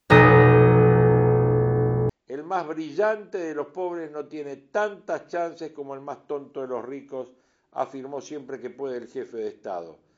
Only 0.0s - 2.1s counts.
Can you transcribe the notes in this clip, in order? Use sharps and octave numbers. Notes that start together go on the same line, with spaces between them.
F1 B1 A#5 D#6